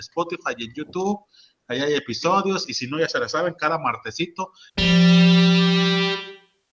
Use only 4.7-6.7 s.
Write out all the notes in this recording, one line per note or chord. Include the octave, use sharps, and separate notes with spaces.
F3 G3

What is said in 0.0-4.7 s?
Spotify y en YouTube. Ahí hay episodios y si no, ya se la saben, cada martesito